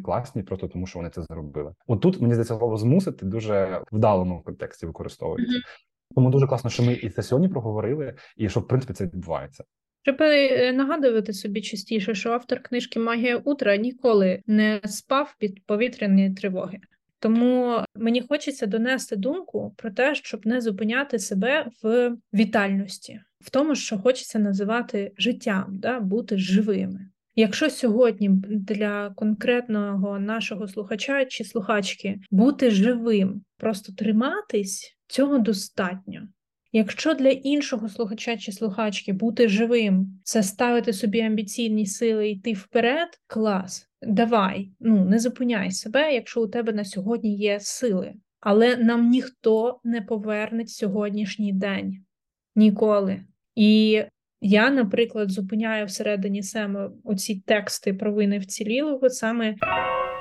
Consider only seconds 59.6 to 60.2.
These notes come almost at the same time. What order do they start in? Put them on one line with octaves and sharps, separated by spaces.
E5 F#4 A#5 C5 C#5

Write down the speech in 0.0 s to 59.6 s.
класні, просто тому що вони це зробили. От тут мені здається, слово змусити дуже вдалому контексті використовується. Mm-hmm. Тому дуже класно, що ми і це сьогодні проговорили, і що в принципі це відбувається. Треба е, нагадувати собі частіше, що автор книжки Магія утра ніколи не спав під повітряні тривоги. Тому мені хочеться донести думку про те, щоб не зупиняти себе в вітальності, в тому, що хочеться називати життям, да, бути живими. Якщо сьогодні для конкретного нашого слухача чи слухачки бути живим, просто триматись, цього достатньо. Якщо для іншого слухача чи слухачки бути живим, це ставити собі амбіційні сили йти вперед, клас. Давай, ну не зупиняй себе, якщо у тебе на сьогодні є сили. Але нам ніхто не поверне сьогоднішній день ніколи. І я, наприклад, зупиняю всередині себе оці тексти про вини вцілілого саме